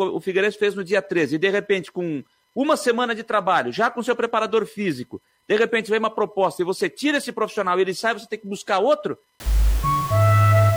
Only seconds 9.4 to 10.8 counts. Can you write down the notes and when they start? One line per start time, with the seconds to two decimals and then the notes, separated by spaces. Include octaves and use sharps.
9.46 G#1
9.83 D3 C#6
10.10 G#2 E5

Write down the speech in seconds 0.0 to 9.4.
o Figueirense fez no dia 13, e de repente, com uma semana de trabalho, já com seu preparador físico, de repente vem uma proposta e você tira esse profissional e ele sai, você tem que buscar outro,